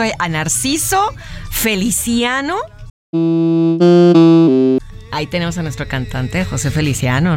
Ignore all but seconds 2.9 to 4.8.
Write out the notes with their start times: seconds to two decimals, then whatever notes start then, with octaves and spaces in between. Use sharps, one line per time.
3.14 E3
3.80 F3
4.14 E3
4.48 C3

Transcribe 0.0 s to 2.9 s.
hoy a Narciso Feliciano.